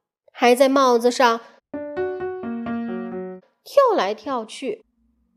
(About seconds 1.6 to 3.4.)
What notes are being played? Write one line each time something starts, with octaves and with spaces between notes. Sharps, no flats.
D4
F#4
F#4
A#3
A#3
F#3
F#3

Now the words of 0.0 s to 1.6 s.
还在帽子上